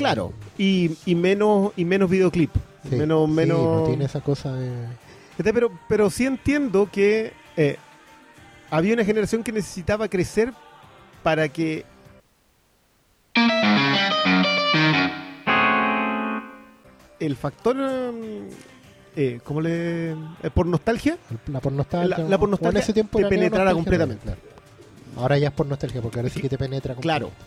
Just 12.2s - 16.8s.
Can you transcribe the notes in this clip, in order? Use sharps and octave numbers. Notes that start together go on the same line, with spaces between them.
A#3
E5
G#2
C#3
G3
D#5
F#2
D5
D5
D#3
F#2
A3 C4 C#4 F#4 G#4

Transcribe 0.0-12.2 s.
Claro. Y, y menos y menos videoclip. Sí, menos. sí, menos no tiene esa cosa de... Este, Pero, pero sí entiendo que eh, había una generación que necesitaba crecer para que